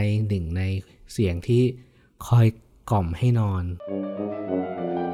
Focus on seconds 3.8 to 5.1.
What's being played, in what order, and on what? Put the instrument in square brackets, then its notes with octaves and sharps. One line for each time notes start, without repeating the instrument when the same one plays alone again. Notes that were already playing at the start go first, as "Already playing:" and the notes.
Already playing: [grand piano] D5 D#5
[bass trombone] G2 [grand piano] C#5
[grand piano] D5
[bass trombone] G#2 [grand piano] D#5
[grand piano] E5
[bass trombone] F#2 [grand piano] F#5
[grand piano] F5
[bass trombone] F2 [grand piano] D5
[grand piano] F#5
G5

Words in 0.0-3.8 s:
หนึ่งในเสียงที่คอยกล่อมให้นอน